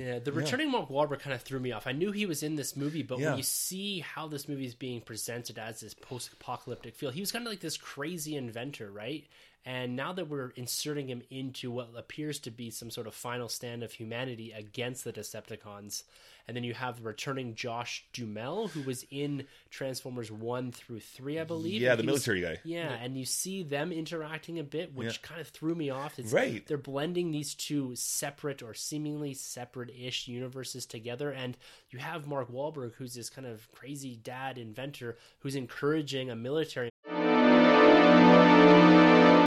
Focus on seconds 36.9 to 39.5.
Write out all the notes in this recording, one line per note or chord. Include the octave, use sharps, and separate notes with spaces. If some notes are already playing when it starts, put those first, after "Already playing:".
F3 B3 D4 D#4 A4 D5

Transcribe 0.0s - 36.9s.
Yeah, the returning Mark Wahlberg kind of threw me off. I knew he was in this movie, but Yeah. when you see how this movie is being presented as this post-apocalyptic feel, he was kind of like this crazy inventor, right? And now that we're inserting him into what appears to be some sort of final stand of humanity against the Decepticons, and then you have returning Josh Duhamel, who was in Transformers one through three, I believe. Yeah, the he was- military guy. Yeah, and you see them interacting a bit, which Yeah. kind of threw me off. It's, Right. They're blending these two separate or seemingly separate-ish universes together, and you have Mark Wahlberg, who's this kind of crazy dad inventor, who's encouraging a military